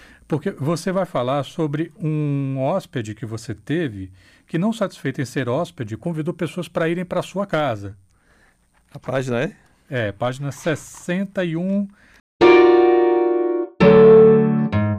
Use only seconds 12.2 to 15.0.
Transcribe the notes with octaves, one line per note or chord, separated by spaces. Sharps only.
D#4 F4 F#4 A#4 D5
D3 F#3 A3 A4
G#2